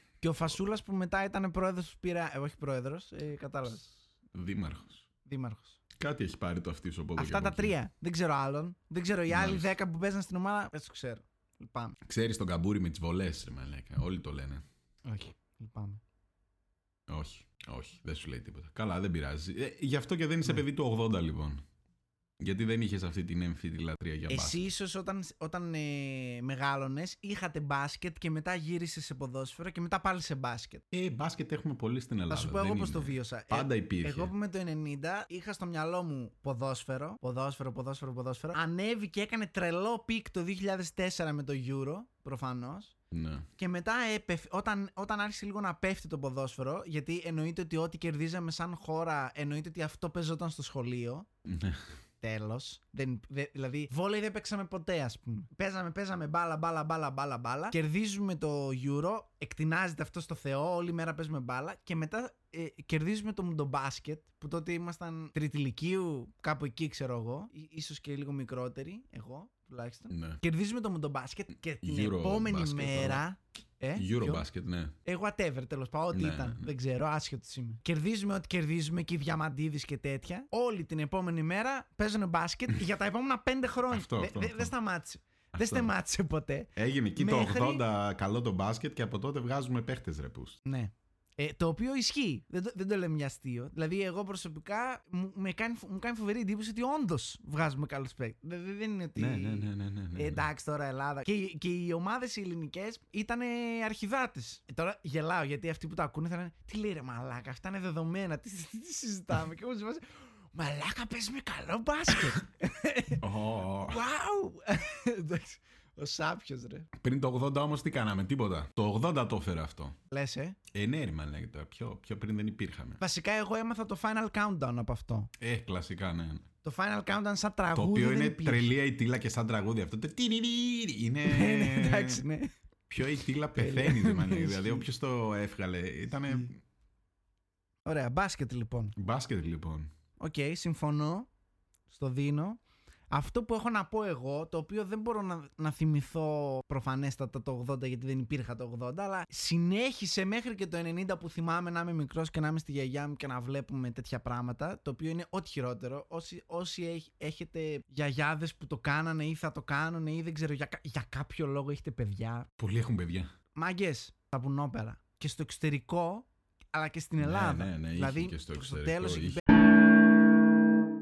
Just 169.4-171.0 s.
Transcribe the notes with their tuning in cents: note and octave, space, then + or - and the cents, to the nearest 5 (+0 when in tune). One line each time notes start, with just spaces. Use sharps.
D#3 +40 A3 +0 D4 -45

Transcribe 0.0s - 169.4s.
Και ο Φασούλας που μετά ήταν πρόεδρος του Πειραιά. Ε, όχι πρόεδρος, ε, κατάλαβες. Δήμαρχος. Δήμαρχος. Κάτι έχει πάρει το αυτί σου από εδώ Αυτά και τα από εκεί. τρία. Δεν ξέρω άλλον. Δεν ξέρω οι άλλοι Μάλιστα. δέκα που παίζαν στην ομάδα. Δεν τους ξέρω. Λυπάμαι. Ξέρεις τον καμπούρι με τις βολές, ρε μαλάκα. Όλοι το λένε. Όχι. Λυπάμαι. Όχι, όχι, δεν σου λέει τίποτα. Καλά, δεν πειράζει. Ε, γι' αυτό και δεν είσαι Ναι. παιδί του 80 λοιπόν. Γιατί δεν είχες αυτή την έμφυτη λατρεία για Εσύ μπάσκετ; ίσως όταν, όταν ε, μεγάλωνες είχατε μπάσκετ και μετά γύρισες σε ποδόσφαιρο και μετά πάλι σε μπάσκετ. Ε, μπάσκετ έχουμε πολύ στην Ελλάδα. Θα σου πω δεν εγώ πώ είναι. το βίωσα. Πάντα Ε, υπήρχε. Εγώ που με το 90 είχα στο μυαλό μου ποδόσφαιρο, ποδόσφαιρο, ποδόσφαιρο, ποδόσφαιρο. Ανέβηκε, έκανε τρελό peak το 2004 με το Euro, προφανώς. Ναι. Και μετά έπεφ, όταν, όταν άρχισε λίγο να πέφτει το ποδόσφαιρο, γιατί εννοείται ότι ό,τι κερδίζαμε σαν χώρα, εννοείται ότι αυτό παίζονταν στο σχολείο. Ναι. Τέλος. Δηλαδή, βόλεϊ δεν παίξαμε ποτέ, ας πούμε. Παίζαμε, παίζαμε μπάλα, μπάλα, μπάλα, μπάλα, μπάλα. Κερδίζουμε το Euro, εκτινάζεται αυτό στο Θεό, όλη μέρα παίζουμε μπάλα. Και μετά ε, κερδίζουμε το μουντομπάσκετ, που τότε ήμασταν τριτηλικίου, κάπου εκεί ξέρω εγώ. Ή- ίσως και λίγο μικρότεροι, εγώ τουλάχιστον. ναι. Κερδίζουμε το μουντομπάσκετ και την Euro επόμενη μπάσκετ, μέρα. Ε, ποιο; Eurobasket, ναι. Ε, whatever, τέλος πάντων, ό,τι Ναι, ήταν. ναι. Δεν ξέρω, άσχετος είμαι. Κερδίζουμε ό,τι κερδίζουμε και οι διαμαντίδε και τέτοια. Όλη την επόμενη μέρα παίζουν μπάσκετ για τα επόμενα πέντε χρόνια. Αυτό, Δε- αυτό, δε- αυτό. Δεν σταμάτησε. Δεν στεμάτησε ποτέ. Έγινε εκεί Μέχρι- το 80 καλό το μπάσκετ και από τότε βγάζουμε παίχτες ρεπούς. Ναι. Ε, το οποίο ισχύει. Δεν το, δεν το λέμε για αστείο. Δηλαδή, εγώ προσωπικά μου, με κάνει, μου κάνει φοβερή εντύπωση ότι όντως βγάζουμε καλού παίκτε. Δεν, δεν είναι ότι. Ναι, ναι, ναι, ναι, ναι, ναι. Ε, εντάξει τώρα Ελλάδα. Και, και οι ομάδες οι ελληνικές ήταν αρχιδάτες. τώρα γελάω γιατί αυτοί που το ακούνε θα λένε Τι λέει ρε Μαλάκα, αυτά είναι δεδομένα. Τι, τι, τι συζητάμε. και εγώ σε φάση, Μαλάκα, παίζουμε καλό μπάσκετ. Ω, Wow! Εντάξει. Ο Σάπιος, ρε. Πριν το 80 όμως τι κάναμε, τίποτα. Το 80 το έφερε αυτό. Λες, ε. Ε, ναι, ρε, μαλάκα, τώρα. Πιο, πιο πριν δεν υπήρχαμε. Βασικά, εγώ έμαθα το Final Countdown από αυτό. Ε, κλασικά, ναι. Το Final Countdown σαν τραγούδι. Το οποίο δεν είναι υπήρχε. τρελή ετίλα και σαν τραγούδι αυτό. Το τιριριρι Είναι. Ναι, ναι, εντάξει, ναι. Πιο ετίλα πεθαίνει, ρε, μαλάκα. Ισχύει. Δηλαδή, όποιος το έβγαλε. Ήταν. Ωραία, μπάσκετ λοιπόν. Μπάσκετ, λοιπόν. ΟΚ, συμφωνώ. Στο δίνω. Αυτό που έχω να πω εγώ, το οποίο δεν μπορώ να, να θυμηθώ προφανέστατα το 80 γιατί δεν υπήρχα το 80, αλλά συνέχισε μέχρι και το 90 που θυμάμαι να είμαι μικρός και να είμαι στη γιαγιά μου και να βλέπουμε τέτοια πράγματα, το οποίο είναι ό,τι χειρότερο. Όσοι, όσοι έχ- έχετε γιαγιάδες που το κάνανε ή θα το κάνουν ή δεν ξέρω για, κα- για κάποιο λόγο έχετε παιδιά, Πολλοί έχουν παιδιά. Μάγκες, σαπουνόπερα. Και στο εξωτερικό, αλλά και στην Ναι, Ελλάδα. ναι, ναι, είχε δηλαδή, και στο στο εξωτερικό, τέλος εκεί είχε.